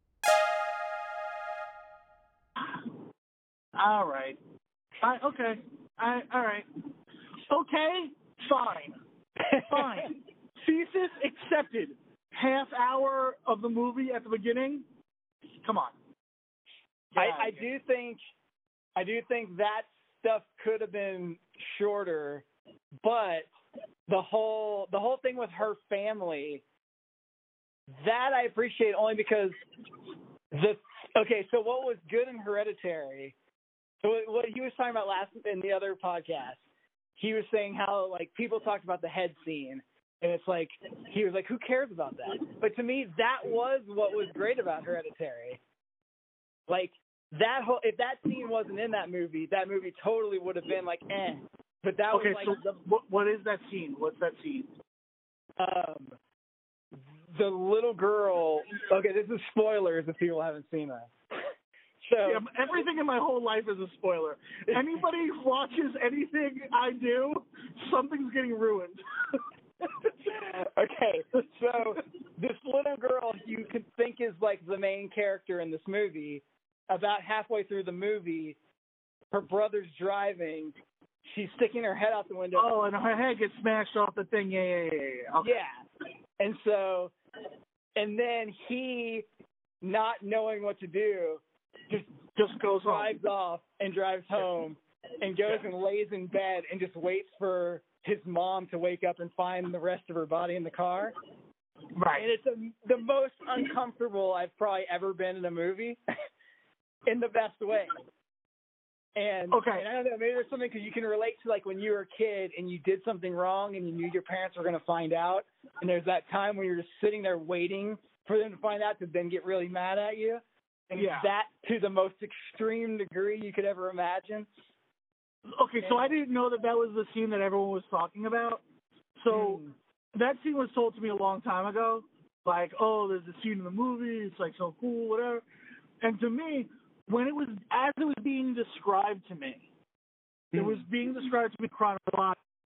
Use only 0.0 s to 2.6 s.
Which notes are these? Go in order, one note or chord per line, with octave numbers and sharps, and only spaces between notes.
D#5 F5 G#5